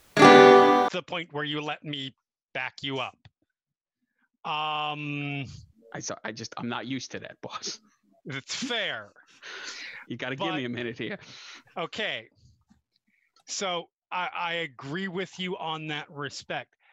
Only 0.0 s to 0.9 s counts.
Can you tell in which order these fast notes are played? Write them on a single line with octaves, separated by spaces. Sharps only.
G#3 D4 G4 B3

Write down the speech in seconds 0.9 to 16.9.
the point where you let me back you up. Um, I saw I just I'm not used to that, boss. it's fair. You gotta give me a minute here. Okay. So I, I agree with you on that respect.